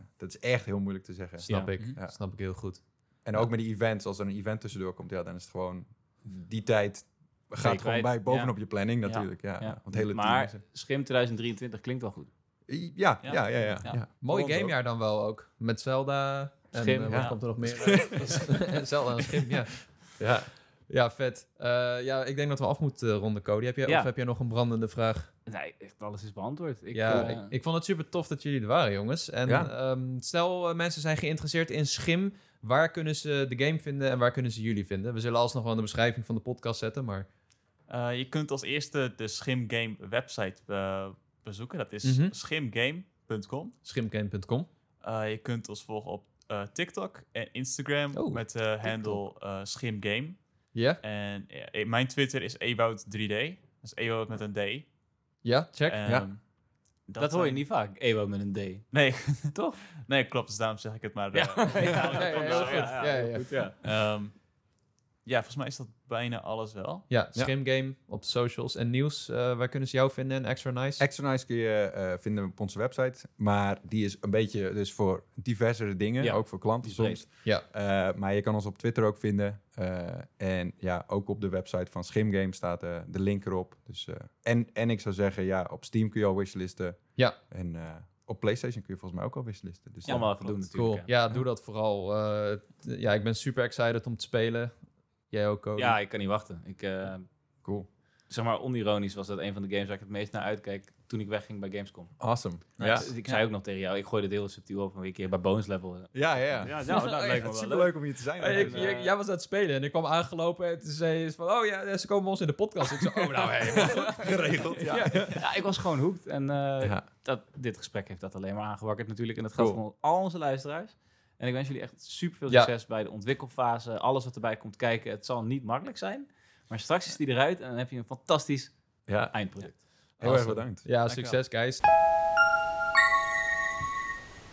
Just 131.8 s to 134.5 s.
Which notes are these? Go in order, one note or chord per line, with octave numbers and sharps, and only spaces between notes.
E5 G#5
F6
C#6 A#6 B6